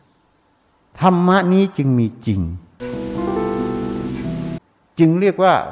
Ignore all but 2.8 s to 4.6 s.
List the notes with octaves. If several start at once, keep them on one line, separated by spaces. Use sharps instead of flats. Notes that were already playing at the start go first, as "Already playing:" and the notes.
Already playing: B2 B4
C2
C2 F4
G4
B2 A4
B2
C2
C3
E3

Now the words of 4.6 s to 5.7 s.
จึงเรียกว่า